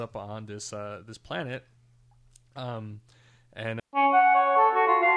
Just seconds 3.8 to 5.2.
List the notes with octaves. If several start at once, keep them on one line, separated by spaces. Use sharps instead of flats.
C#4
F#5
C#5
A4
F#4
F4
F5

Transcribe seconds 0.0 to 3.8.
up on this uh, this planet. Um, and